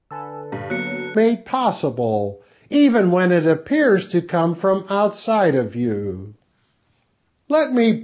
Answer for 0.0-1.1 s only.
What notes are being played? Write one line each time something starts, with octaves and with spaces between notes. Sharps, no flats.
D3 A4 B4 G#5 A5 E6
G2 A#2
F#3 A#3 B3 F#6 C#7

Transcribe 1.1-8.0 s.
made possible, even when it appears to come from outside of you. Let me